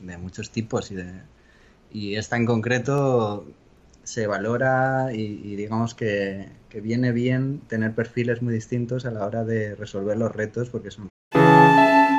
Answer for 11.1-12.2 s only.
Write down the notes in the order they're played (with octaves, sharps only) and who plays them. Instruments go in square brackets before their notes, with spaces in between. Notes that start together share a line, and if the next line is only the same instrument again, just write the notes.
[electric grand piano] C#3 E3 G#4 [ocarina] C#4 [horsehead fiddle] A5
[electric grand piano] E5